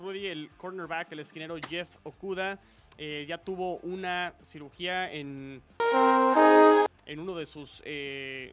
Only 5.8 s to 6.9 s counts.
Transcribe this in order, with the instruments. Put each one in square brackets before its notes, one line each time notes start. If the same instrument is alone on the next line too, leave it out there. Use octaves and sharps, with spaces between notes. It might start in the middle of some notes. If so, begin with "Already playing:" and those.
Already playing: [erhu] A#4
[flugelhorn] C4
[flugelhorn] D#4 [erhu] G#4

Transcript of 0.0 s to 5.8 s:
Rudy, el cornerback, el esquinero Jeff Okuda, eh, ya tuvo una cirugía en,